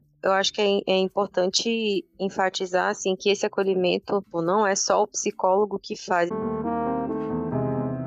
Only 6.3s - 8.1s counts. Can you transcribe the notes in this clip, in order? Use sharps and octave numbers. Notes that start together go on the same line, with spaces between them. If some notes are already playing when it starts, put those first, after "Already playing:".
Already playing: D#2 D#3 G3 A3 C4
D#2
D#3 A#3
C4
D#3 A3
E2
C3 G#3
E2